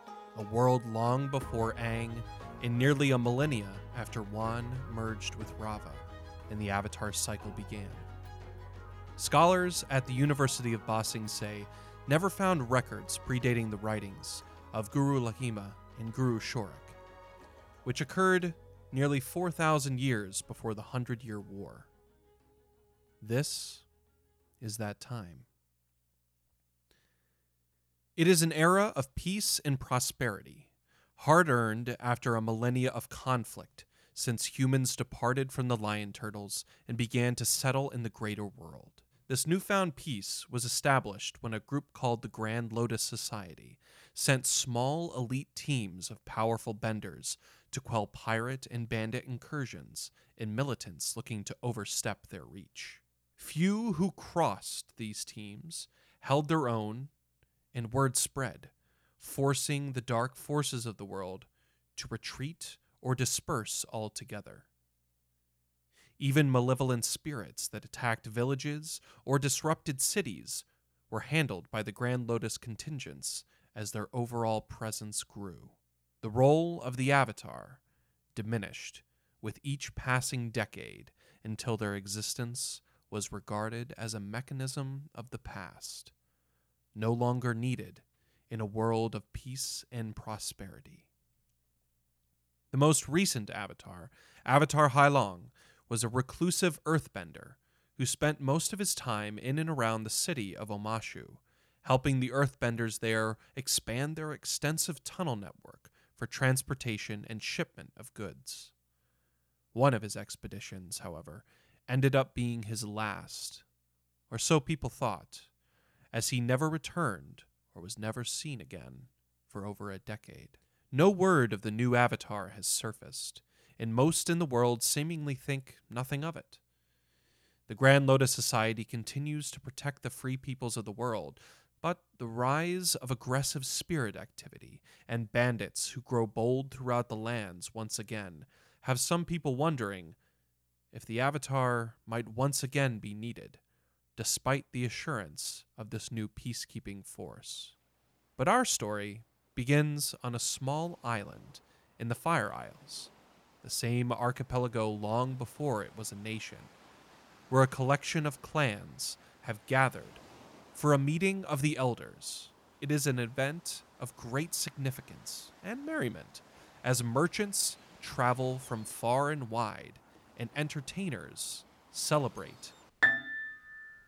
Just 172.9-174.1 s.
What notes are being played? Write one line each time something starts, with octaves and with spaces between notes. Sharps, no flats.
A6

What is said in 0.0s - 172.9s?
A world long before Aang, and nearly a millennia after Wan merged with Raava, and the Avatar cycle began. Scholars at the University of Ba Sing Se never found records predating the writings of Guru Lahima and Guru Shorak, which occurred nearly 4,000 years before the Hundred Year War. This is that time. It is an era of peace and prosperity, hard earned after a millennia of conflict since humans departed from the lion turtles and began to settle in the greater world. This newfound peace was established when a group called the Grand Lotus Society sent small elite teams of powerful benders to quell pirate and bandit incursions and militants looking to overstep their reach. Few who crossed these teams held their own and word spread, forcing the dark forces of the world to retreat or disperse altogether. Even malevolent spirits that attacked villages or disrupted cities were handled by the Grand Lotus contingents as their overall presence grew. The role of the Avatar diminished with each passing decade until their existence was regarded as a mechanism of the past, no longer needed in a world of peace and prosperity. The most recent Avatar, Avatar Hai Long, was a reclusive earthbender who spent most of his time in and around the city of Omashu, helping the earthbenders there expand their extensive tunnel network for transportation and shipment of goods. One of his expeditions, however, ended up being his last, or so people thought, as he never returned or was never seen again for over a decade. No word of the new Avatar has surfaced, and most in the world seemingly think nothing of it. The Grand Lotus Society continues to protect the free peoples of the world, but the rise of aggressive spirit activity and bandits who grow bold throughout the lands once again have some people wondering if the Avatar might once again be needed, despite the assurance of this new peacekeeping force. But our story begins on a small island in the Fire Isles, the same archipelago long before it was a nation, where a collection of clans have gathered for a meeting of the elders. It is an event of great significance and merriment as merchants travel from far and wide and entertainers celebrate